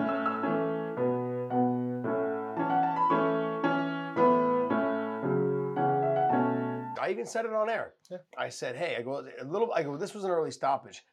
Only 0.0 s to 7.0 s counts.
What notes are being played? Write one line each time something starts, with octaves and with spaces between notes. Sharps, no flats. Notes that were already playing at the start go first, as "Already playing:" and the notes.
Already playing: A2 A3 C#4
E6
E6
E3 A3 C#4
B2 B3
B2 B3 F#5
A2 A3 C#4
E3 C#4 A5
F#5
A5
B5
E3 A3 C#4 C#6
E3 C#4
A2 E3 B3 B5
A2 A3 C#4
C#3 F#3 C#4
C#3 E3 C#4 F#5
F#5
E5
F#5
B2 A3 C#4 A5